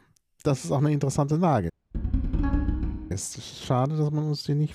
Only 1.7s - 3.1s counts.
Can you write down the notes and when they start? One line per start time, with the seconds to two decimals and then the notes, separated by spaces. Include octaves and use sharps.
1.95 A#3
2.04 B3
2.14 C4
2.24 D4
2.33 D#4
2.39 D4
2.43 C#4
2.53 D4
2.68 D#4
2.83 D#4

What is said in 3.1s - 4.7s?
ist Schade, dass man uns die nicht